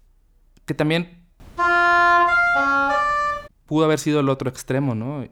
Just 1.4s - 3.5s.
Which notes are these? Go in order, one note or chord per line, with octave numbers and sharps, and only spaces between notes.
F4
F5
C#4
D5